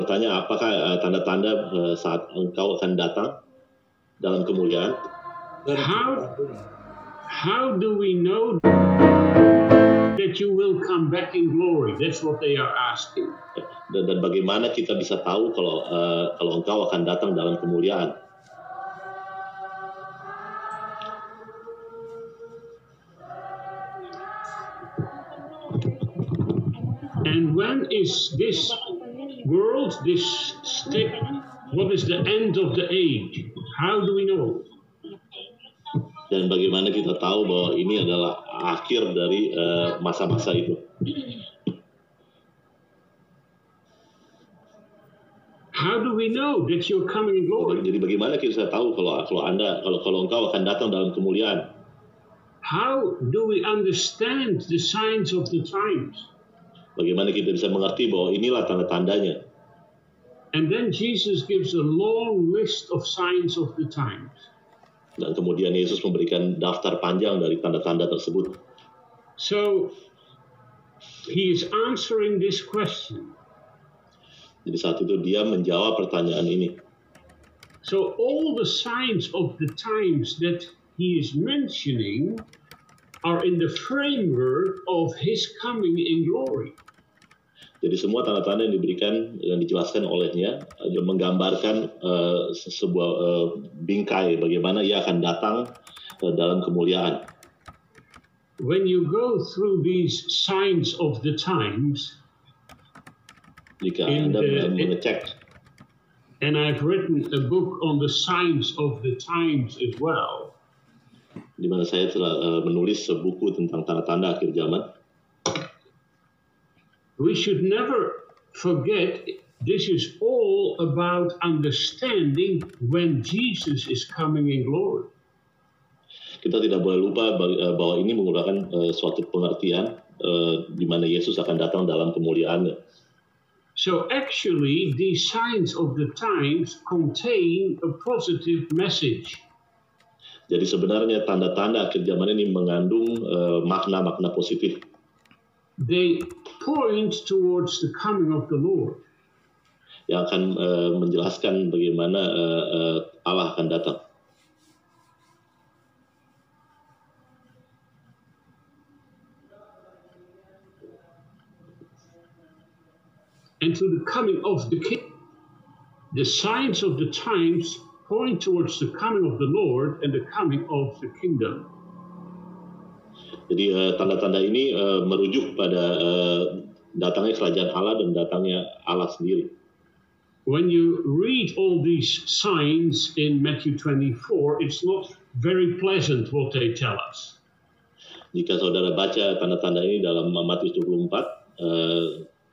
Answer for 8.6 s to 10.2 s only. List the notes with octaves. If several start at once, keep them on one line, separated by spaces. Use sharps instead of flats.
F#2 D#3 F#3 B3 D#4
F#2 D#3 F#3 B3 D#4
A2 E3 A3 C4 E4
A2 E3 A3 C4 E4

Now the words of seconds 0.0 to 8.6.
bertanya apakah uh, tanda-tanda uh, saat engkau akan datang dalam kemuliaan? How how do we know